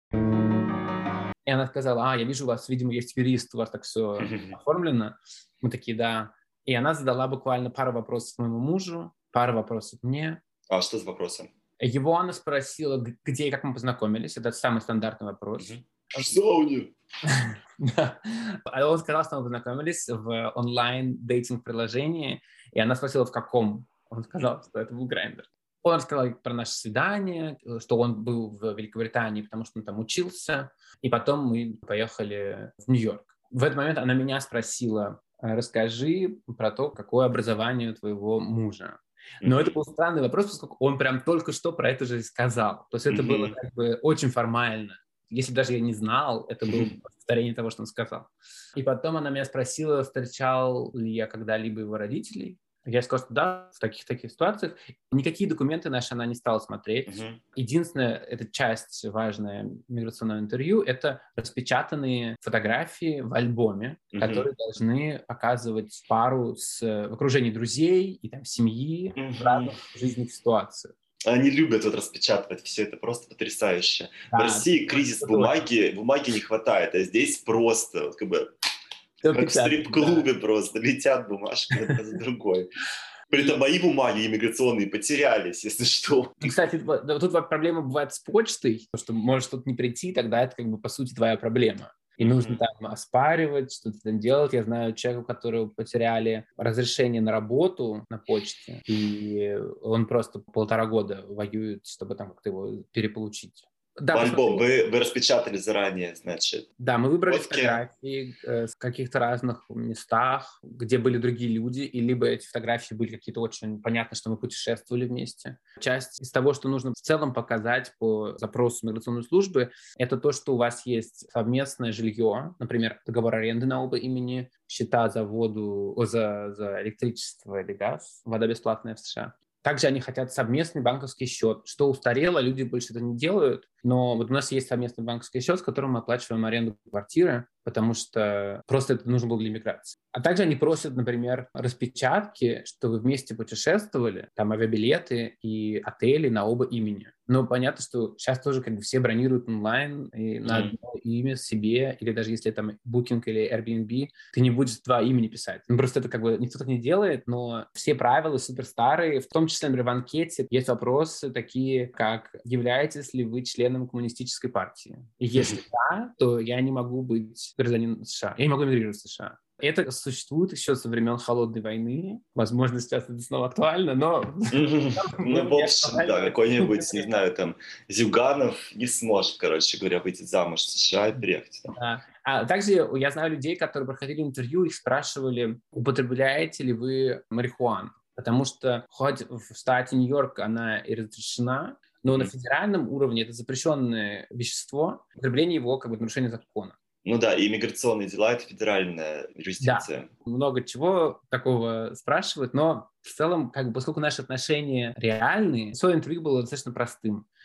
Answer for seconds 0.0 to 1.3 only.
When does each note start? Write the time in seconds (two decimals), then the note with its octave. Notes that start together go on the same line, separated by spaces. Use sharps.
0.13 A2 D#3
0.32 F#3
0.51 F#3
0.68 G#1
0.88 F#3
1.06 G#2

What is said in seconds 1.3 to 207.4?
И она сказала, а, я вижу, у вас, видимо, есть юрист, у вас так все оформлено. Мы такие, да. И она задала буквально пару вопросов моему мужу, пару вопросов мне. А что за вопросы? Его она спросила, где и как мы познакомились. Это самый стандартный вопрос. В сауне. А он сказал, что мы познакомились в онлайн- dating -приложении, и она спросила, в каком. Он сказал, что это был Grindr. Он рассказал про наше свидание, что он был в Великобритании, потому что он там учился, и потом мы поехали в Нью-Йорк. В этот момент она меня спросила, расскажи про то, какое образование у твоего мужа. Но mm-hmm. это был странный вопрос, поскольку он прям только что про это же сказал. То есть это mm-hmm. было как бы очень формально. Если даже я не знал, это было повторение того, что он сказал. И потом она меня спросила, встречал ли я когда-либо его родителей. Я сказал, что да, в таких-таких ситуациях. Никакие документы наши она не стала смотреть. Uh-huh. Единственная эта часть важная миграционного интервью— это распечатанные фотографии в альбоме, uh-huh. которые должны показывать пару с, в окружении друзей и там семьи uh-huh. в разных жизненных ситуациях. Они любят вот распечатывать все это просто потрясающе. Да, в России кризис бумаги, бумаги не хватает, а здесь просто вот как бы как в стрип-клубе да. просто летят бумажки одна за другой. При этом мои бумаги иммиграционные потерялись, если что. И, кстати, тут проблема бывает с почтой, что может что-то не прийти, тогда это как бы по сути твоя проблема. И нужно там оспаривать, что-то там делать. Я знаю человека, которого потеряли разрешение на работу на почте, и он просто полтора года воюет, чтобы там как-то его переполучить. Да, альбом вы, вы распечатали заранее, значит. Да, мы выбрали Фотки. фотографии э, каких-то разных местах, где были другие люди, и либо эти фотографии были какие-то очень понятно, что мы путешествовали вместе. Часть из того, что нужно в целом показать по запросу миграционной службы, это то, что у вас есть совместное жилье, например, договор аренды на оба имени, счета за воду, о, за, за электричество или газ, вода бесплатная в США. Также они хотят совместный банковский счет, что устарело, люди больше это не делают. Но вот у нас есть совместный банковский счет, с которым мы оплачиваем аренду квартиры, потому что просто это нужно было для миграции. А также они просят, например, распечатки, что вы вместе путешествовали, там авиабилеты и отели на оба имени. Но понятно, что сейчас тоже как бы все бронируют онлайн и на одно имя себе, или даже если там Booking или Airbnb, ты не будешь два имени писать. Ну, просто это как бы никто так не делает, но все правила супер старые, в том числе, например, в анкете есть вопросы такие, как являетесь ли вы членом членом коммунистической партии? И если да, то я не могу быть гражданином США. Я не могу эмигрировать в США. Это существует еще со времен Холодной войны. Возможно, сейчас это снова актуально, но... Ну, в общем, да, какой-нибудь, не знаю, там, Зюганов не сможет, короче говоря, выйти замуж в США и приехать. А также я знаю людей, которые проходили интервью, их спрашивали, употребляете ли вы марихуану. Потому что хоть в штате Нью-Йорк она и разрешена, но на федеральном уровне это запрещенное вещество, употребление его как бы нарушение закона. Ну да, и иммиграционные дела— это федеральная юрисдикция. Да, много чего такого спрашивают, но в целом, как бы, поскольку наши отношения реальные, свое интервью было достаточно простым.